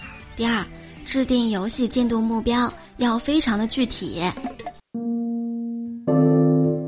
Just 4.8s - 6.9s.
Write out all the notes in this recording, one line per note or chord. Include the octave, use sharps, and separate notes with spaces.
A#3
D#3 C4 F4 A4 D5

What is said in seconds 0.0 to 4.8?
第二，制定游戏进度目标要非常的具体；